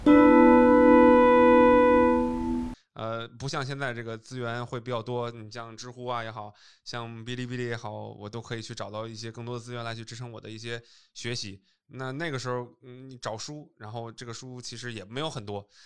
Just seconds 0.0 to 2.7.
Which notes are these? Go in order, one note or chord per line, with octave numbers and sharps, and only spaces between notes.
B3 D4 E4 B4 A5